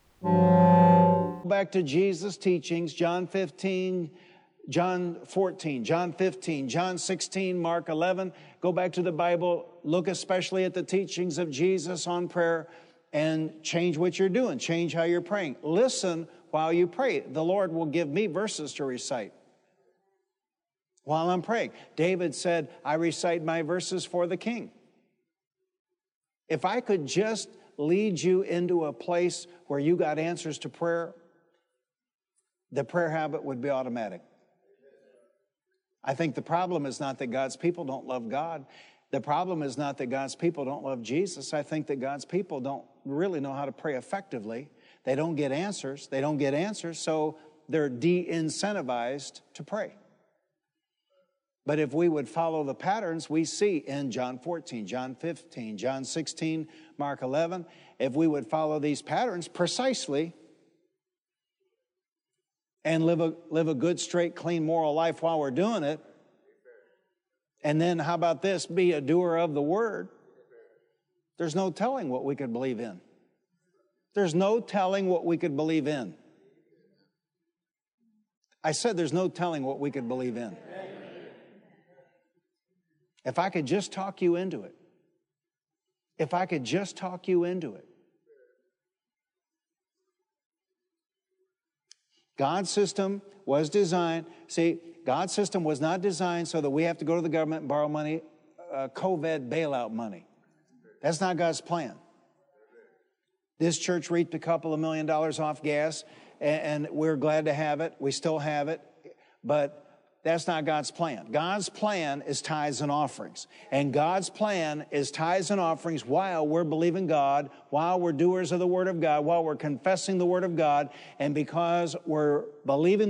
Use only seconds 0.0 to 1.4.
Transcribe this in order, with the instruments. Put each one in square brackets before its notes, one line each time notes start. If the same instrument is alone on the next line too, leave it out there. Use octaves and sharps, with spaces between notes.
[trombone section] G2 F#3 [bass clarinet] F3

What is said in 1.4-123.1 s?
back to Jesus' teachings, John 15, John 14, John 15, John 16, Mark 11. Go back to the Bible. Look especially at the teachings of Jesus on prayer and change what you're doing. Change how you're praying. Listen while you pray. The Lord will give me verses to recite while I'm praying. David said, I recite my verses for the king. If I could just lead you into a place where you got answers to prayer, the prayer habit would be automatic. I think the problem is not that God's people don't love God. The problem is not that God's people don't love Jesus. I think that God's people don't really know how to pray effectively. They don't get answers. They don't get answers, so they're de incentivized to pray. But if we would follow the patterns we see in John 14, John 15, John 16, Mark 11, if we would follow these patterns precisely and live a, live a good, straight, clean, moral life while we're doing it, and then how about this? Be a doer of the word. There's no telling what we could believe in. There's no telling what we could believe in. I said there's no telling what we could believe in. If I could just talk you into it. If I could just talk you into it. God's system was designed, see, God's system was not designed so that we have to go to the government and borrow money, uh, COVID bailout money. That's not God's plan. This church reaped a couple of million dollars off gas, and, we're glad to have it. We still have it, but that's not God's plan. God's plan is tithes and offerings. And God's plan is tithes and offerings while we're believing God, while we're doers of the Word of God, while we're confessing the Word of God. And because we're believing